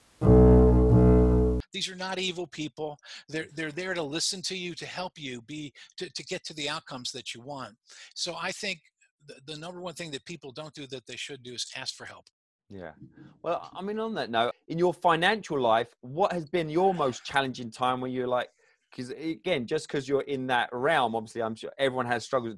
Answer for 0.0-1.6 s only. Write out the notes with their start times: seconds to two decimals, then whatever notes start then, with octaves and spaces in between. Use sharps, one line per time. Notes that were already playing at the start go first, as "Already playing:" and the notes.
0.23 B1
0.90 B1